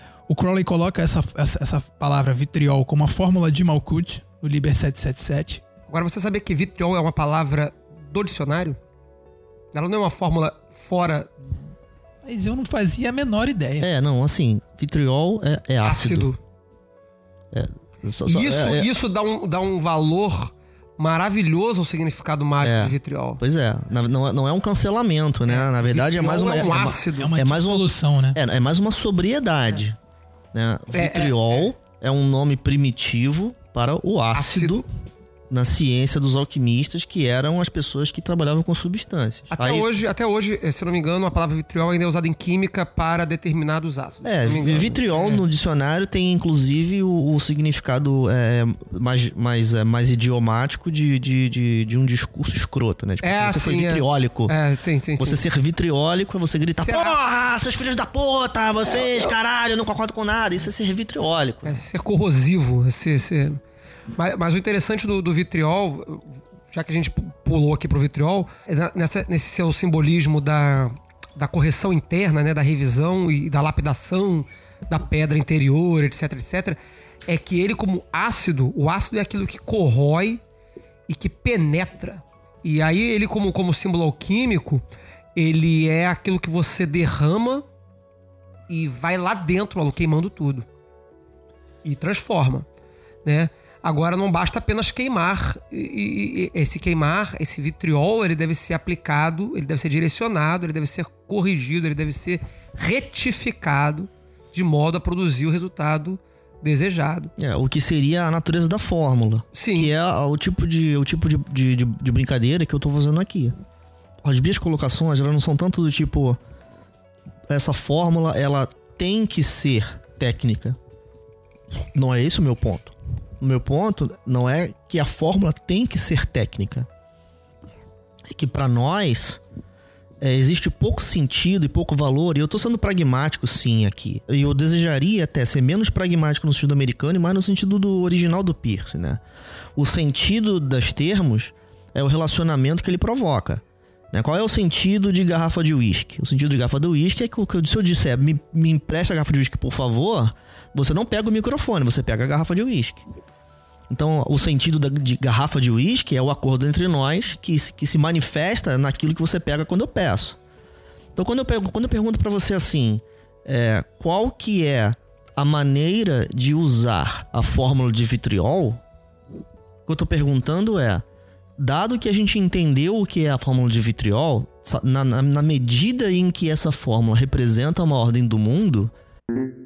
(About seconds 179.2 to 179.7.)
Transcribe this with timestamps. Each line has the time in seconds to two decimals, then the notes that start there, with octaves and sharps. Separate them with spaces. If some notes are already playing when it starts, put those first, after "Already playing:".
179.29 A#2
179.36 C3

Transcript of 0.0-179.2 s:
O Crowley coloca essa, essa, essa palavra vitriol como a fórmula de Malkuth no Liber 777. Agora, você sabia que vitriol é uma palavra do dicionário? Ela não é uma fórmula fora Mas eu não fazia a menor ideia. É, não, assim, vitriol é, é ácido. ácido. Só- só- isso é- é- isso dá, um, dá um valor maravilhoso ao significado mágico É. de vitriol. Pois é, não, é- não é um cancelamento, né? Na verdade, é Vitriol mais uma. é um ácido. É uma É mais uma- dissolução, né? É, é mais uma sobriedade. Né? É, Vitriol é, um nome primitivo para o ácido, Ácido. Na ciência dos alquimistas, que eram as pessoas que trabalhavam com substâncias. Até Aí- hoje, até hoje, eh, se eu não me engano, a palavra vitriol ainda é usada em química para determinados ácidos. É, vitriol É. no dicionário tem inclusive o, o significado é, mais, mais, é, mais idiomático de, de, de, de um discurso escroto, né? Tipo, É, você foi assim, é. vitriólico. É, tem, tem, Você sim. ser vitriólico é você gritar, Será? porra, seus filhos da puta, vocês, caralho, eu não concordo com nada. Isso é ser vitriólico. É ser corrosivo. é Ser, ser... Mas, mas o interessante do, do vitriol, já que a gente pu- pulou aqui pro vitriol, é nessa- nesse seu simbolismo da, da correção interna, né, da revisão e da lapidação da pedra interior, etc, etc, é que ele como ácido, o ácido é aquilo que corrói e que penetra. E aí ele como, como símbolo alquímico, ele é aquilo que você derrama e vai lá dentro, maluco, queimando tudo. E transforma, né? Agora não basta apenas queimar e, e- esse queimar, esse vitriol, ele deve ser aplicado, ele deve ser direcionado, ele deve ser corrigido, ele deve ser retificado de modo a produzir o resultado desejado. É, o que seria a natureza da fórmula. Sim. Que é o tipo de, o tipo de, de, de- de brincadeira que eu tô fazendo aqui. As minhas colocações, elas não são tanto do tipo. Essa fórmula, ela tem que ser técnica. Não é esse o meu ponto. O meu ponto não é que a fórmula tem que ser técnica. É que pra nós é, existe pouco sentido e pouco valor, e eu tô sendo pragmático sim aqui. E eu desejaria até ser menos pragmático no sentido americano e mais no sentido do original do Pierce, né? O sentido dos termos é o relacionamento que ele provoca. Né? Qual é o sentido de garrafa de uísque? O sentido de garrafa de uísque é que o que se eu disser me, me empresta a garrafa de uísque, por favor, você não pega o microfone, você pega a garrafa de uísque. Então, o sentido da, de garrafa de uísque é o acordo entre nós que, se- que se manifesta naquilo que você pega quando eu peço. Então, quando eu, pego- quando eu pergunto pra você assim, é, qual que é a maneira de usar a fórmula de vitriol, o que eu tô perguntando é, dado que a gente entendeu o que é a fórmula de vitriol, na, na- na medida em que essa fórmula representa uma ordem do mundo,